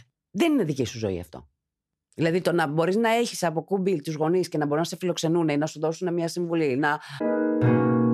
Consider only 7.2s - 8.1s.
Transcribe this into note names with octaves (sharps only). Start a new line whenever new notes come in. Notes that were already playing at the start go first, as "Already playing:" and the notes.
Already playing: A#3 D#4 G#4 B4
B2 A#3 C#4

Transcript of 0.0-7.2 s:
Δεν είναι δική σου ζωή αυτό. Δηλαδή το να μπορείς να έχεις από κούμπι τους γονείς και να μπορεί να σε φιλοξενούν ή να σου δώσουν μια συμβουλή, να